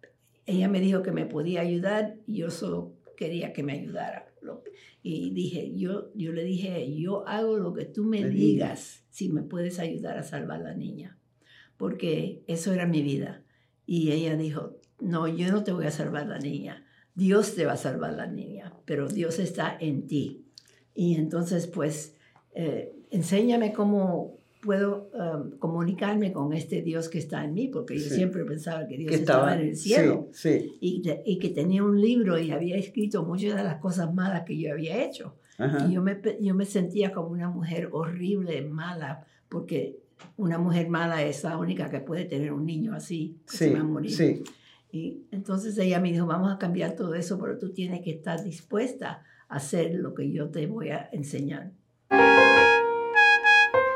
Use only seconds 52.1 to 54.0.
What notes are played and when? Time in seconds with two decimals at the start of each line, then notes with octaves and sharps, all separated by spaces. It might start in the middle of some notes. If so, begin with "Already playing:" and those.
Already playing: C#4 F4 G4 G#5
52.18 A#4
52.37 C5
52.56 A#4
53.15 G#5
53.44 G#5
53.74 C5